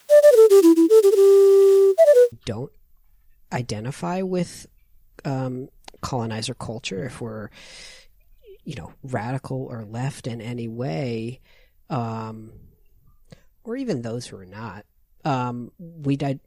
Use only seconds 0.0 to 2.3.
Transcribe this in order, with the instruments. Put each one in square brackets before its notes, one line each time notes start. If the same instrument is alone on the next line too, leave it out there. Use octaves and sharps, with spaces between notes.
[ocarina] D5
D5
B4
A4
G4
E4
E4
A4
G4
A4
G4
E5
D5
B4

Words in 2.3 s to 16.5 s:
don't identify with um, colonizer culture, if we're you know radical or left in any way, um, or even those who are not, um, we di-